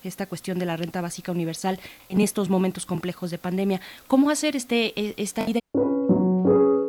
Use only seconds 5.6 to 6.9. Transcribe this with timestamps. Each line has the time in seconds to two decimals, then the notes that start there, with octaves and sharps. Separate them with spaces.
5.74 C#4 B4
6.09 F#3
6.45 C#4 G#4 B4